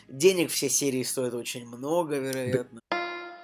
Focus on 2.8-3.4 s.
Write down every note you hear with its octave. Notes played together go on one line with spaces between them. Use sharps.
F4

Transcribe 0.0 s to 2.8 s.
Денег все серии стоят очень много, вероятно.